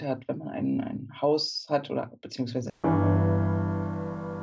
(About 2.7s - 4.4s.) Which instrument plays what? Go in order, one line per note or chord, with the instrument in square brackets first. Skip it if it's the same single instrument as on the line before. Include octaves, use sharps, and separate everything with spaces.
[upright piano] G1 G2 E3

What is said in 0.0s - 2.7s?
hat, wenn man ein, ein Haus hat oder beziehungsweise